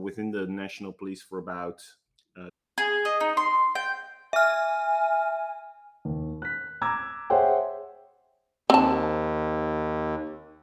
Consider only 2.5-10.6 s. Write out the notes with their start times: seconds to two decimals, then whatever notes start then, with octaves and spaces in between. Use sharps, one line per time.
2.78 G#4
3.05 D#5
3.20 D#4
3.37 C6
3.75 G5
4.33 E5 G#5 F6
6.05 D#2
6.42 F#6 B6
6.82 A#5 D6 E6 G#6
7.30 G#4 C5 C#5 E5 F#5 G5
8.70 D#2 C4 A5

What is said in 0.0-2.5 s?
within the national police for about uh,